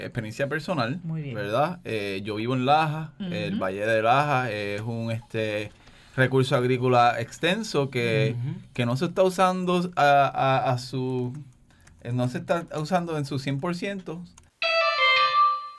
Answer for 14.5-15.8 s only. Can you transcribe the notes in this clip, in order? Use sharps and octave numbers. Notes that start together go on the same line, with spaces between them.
E5
D5
C5
D5